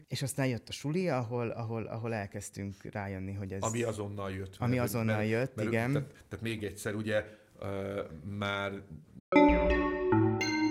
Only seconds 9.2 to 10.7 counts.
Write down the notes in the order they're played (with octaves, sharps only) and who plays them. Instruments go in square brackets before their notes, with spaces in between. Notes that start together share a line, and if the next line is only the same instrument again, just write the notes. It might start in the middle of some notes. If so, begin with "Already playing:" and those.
[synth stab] F#3 D4
[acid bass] A#1
F#4
[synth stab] A2
[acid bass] D#4 [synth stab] C7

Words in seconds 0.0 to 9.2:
És aztán jött a suli, ahol, ahol, ahol elkezdtünk rájönni, hogy ez... Ami azonnal jött. Ami mert, azonnal mert, jött, mert, igen. Tehát, tehát még egyszer, ugye uh, már